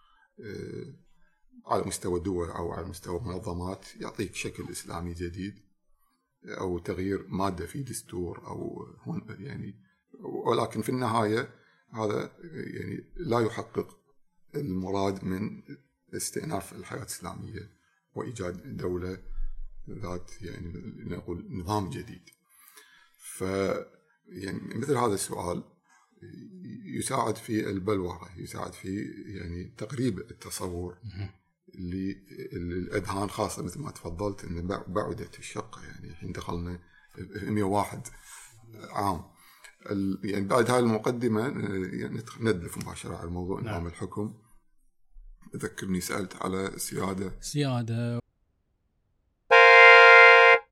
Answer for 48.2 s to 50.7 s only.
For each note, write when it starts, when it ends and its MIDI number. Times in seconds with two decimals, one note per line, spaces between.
49.51 50.54 70
49.51 50.54 72
49.51 50.54 77
49.51 50.54 80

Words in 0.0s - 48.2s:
آه، على مستوى الدول أو على مستوى منظمات يعطيك شكل إسلامي جديد أو تغيير مادة في دستور أو يعني ولكن في النهاية هذا يعني لا يحقق المراد من استئناف الحياة الإسلامية وإيجاد دولة ذات يعني نقول نظام جديد. ف يعني مثل هذا السؤال يساعد في البلورة يساعد في يعني تقريب التصور للأذهان خاصة مثل ما تفضلت إن بعدت الشقة. يعني الحين دخلنا 101 عام. يعني بعد هاي المقدمة يعني ندلف مباشرة على موضوع نعم. نظام الحكم. ذكرني سألت على السياده السياده